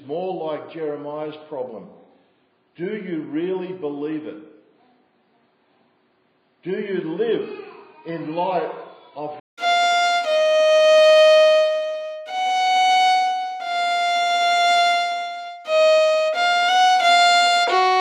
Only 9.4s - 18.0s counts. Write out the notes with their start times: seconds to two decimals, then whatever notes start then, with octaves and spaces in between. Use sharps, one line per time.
9.61 F5
10.27 D#5
12.30 F#5
13.65 F5
15.67 D#5
16.35 F5
16.68 F#5
17.02 F5
17.70 F#4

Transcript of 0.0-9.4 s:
more like Jeremiah's problem. Do you really believe it? Do you live in light of